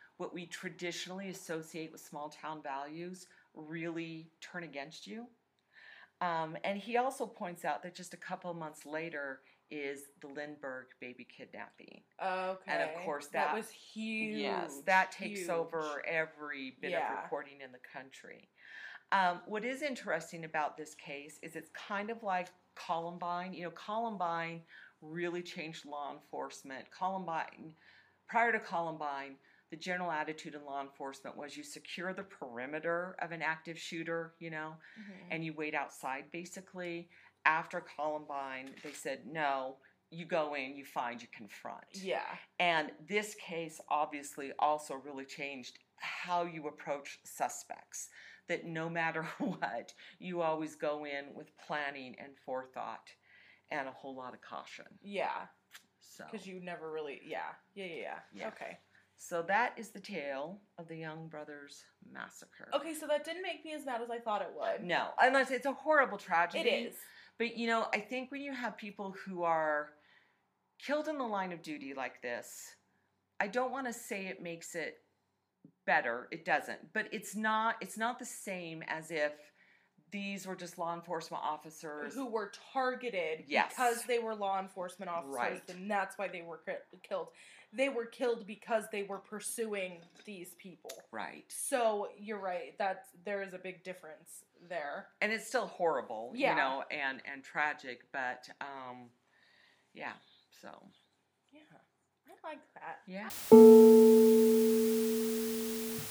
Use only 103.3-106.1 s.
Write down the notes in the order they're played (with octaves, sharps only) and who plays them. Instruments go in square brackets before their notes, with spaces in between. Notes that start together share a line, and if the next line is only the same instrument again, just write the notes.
[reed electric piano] A#3 A4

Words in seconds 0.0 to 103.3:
what we traditionally associate with small town values really turn against you. Um, and he also points out that just a couple of months later is the Lindbergh baby kidnapping. Okay. And of course that- was huge. Yes, that takes huge. over every bit Yeah. of reporting in the country. Um, what is interesting about this case is it's kind of like Columbine. You know, Columbine really changed law enforcement. Columbine, prior to Columbine, the general attitude in law enforcement was you secure the perimeter of an active shooter, you know, Mhm. and you wait outside basically. After Columbine, they said, no, you go in, you find, you confront. Yeah. And this case obviously also really changed how you approach suspects. That no matter what, you always go in with planning and forethought and a whole lot of caution. Yeah. So, Because you never really. Yeah. Yeah. Yeah. Yeah. Yeah. Okay. So that is the tale of the Young Brothers Massacre. Okay. So that didn't make me as mad as I thought it would. No, unless it's a horrible tragedy. It is. But you know, I think when you have people who are killed in the line of duty like this, I don't want to say it makes it better. It doesn't. But it's not it's not the same as if these were just law enforcement officers. Who were targeted Yes. because they were law enforcement officers, Right. and that's why they were ki- killed. They were killed because they were pursuing these people. right. So you're right. That there is a big difference there. And it's still horrible, Yeah. you know, and and tragic, but um yeah. So, Yeah. I like that. Yeah.